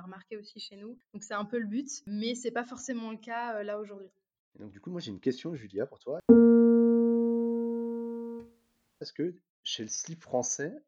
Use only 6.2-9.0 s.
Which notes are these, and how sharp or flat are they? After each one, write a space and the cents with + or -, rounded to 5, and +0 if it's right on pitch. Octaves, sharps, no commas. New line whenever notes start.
A#3 +0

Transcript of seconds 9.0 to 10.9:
Est-ce que chez le slip français,